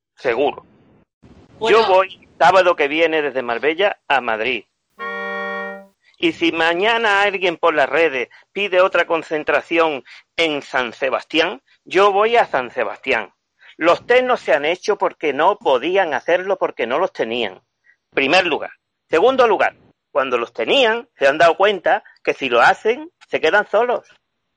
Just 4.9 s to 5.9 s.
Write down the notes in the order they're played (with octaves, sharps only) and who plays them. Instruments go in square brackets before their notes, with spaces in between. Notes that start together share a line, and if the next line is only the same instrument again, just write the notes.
[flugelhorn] G3 [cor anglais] A#4 [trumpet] C#6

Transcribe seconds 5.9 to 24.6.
Y si mañana alguien por las redes pide otra concentración en San Sebastián, yo voy a San Sebastián. Los test no se han hecho porque no podían hacerlo porque no los tenían. Primer lugar. Segundo lugar, cuando los tenían, se han dado cuenta que si lo hacen, se quedan solos